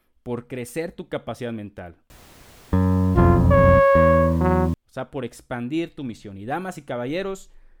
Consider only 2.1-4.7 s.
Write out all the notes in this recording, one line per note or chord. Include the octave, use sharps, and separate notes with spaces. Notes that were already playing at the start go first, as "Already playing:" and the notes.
F#2
E1 B1 F2 F4
C#5
E2
F#3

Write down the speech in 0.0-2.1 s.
por crecer tu capacidad mental.